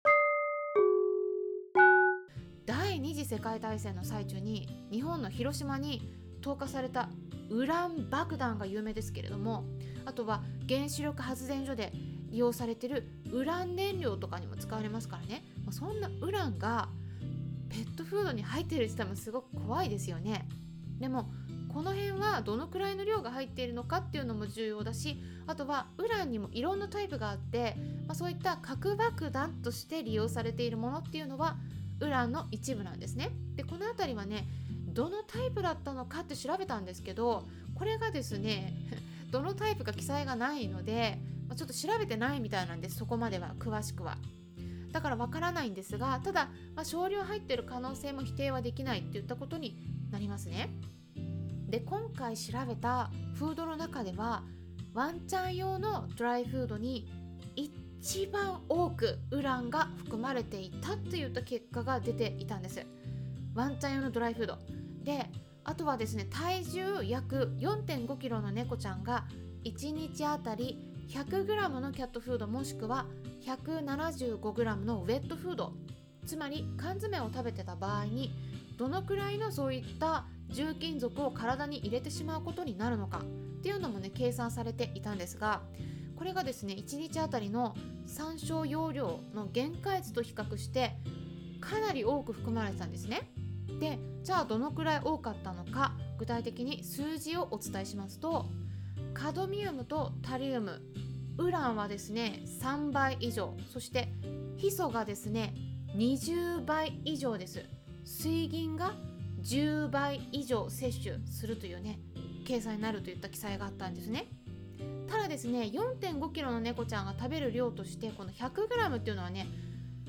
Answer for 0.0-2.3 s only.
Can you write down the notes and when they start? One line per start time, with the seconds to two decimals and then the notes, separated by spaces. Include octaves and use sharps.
0.05 D5 D#6 C7
0.76 F#4 G#4
1.75 F#4 G#5 F#6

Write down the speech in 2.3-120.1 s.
第二次世界大戦の最中に日本の広島に投下されたウラン爆弾が有名ですけれどもあとは原子力発電所で利用されてるウラン燃料とかにも使われますからね、まあ、そんなウランがペットフードに入ってるって言ったらすごく怖いですよねでもこの辺はどのくらいの量が入っているのかっていうのも重要だしあとはウランにもいろんなタイプがあって、まあ、そういった核爆弾として利用されているものっていうのはウランの一部なんですね。でこの辺りはねどのタイプだったのかって調べたんですけどこれがですねどのタイプか記載がないので、まあ、ちょっと調べてないみたいなんですそこまでは詳しくは。だからわからないんですがただ、まあ、少量入ってる可能性も否定はできないっていったことになりますね。で今回調べたフードの中ではワンちゃん用のドライフードに一番多くウランが含まれていたといった結果が出ていたんです。ワンちゃん用のドライフード。で あとはですね体重約 4.5kg の猫ちゃんが 1日あたり 100g のキャットフードもしくは 175g のウェットフード。つまり缶詰を食べてた場合にどのくらいのそういった重金属を体に入れてしまうことになるのか？っていうのもね計算されていたんですが これがですね1日あたりの参照容量の限界値と比較して かなり多く含まれてたんですね。でじゃあどのくらい多かったのか具体的に数字をお伝えしますとカドミウムとタリウム ウランはですね3倍以上そして ヒ素がですね 20倍以上です 水銀が 10倍以上摂取するというね 計算になるといった記載があったんですね。ただですね 4.5kg の猫ちゃんが食べる量としてこの 100g っていうのはね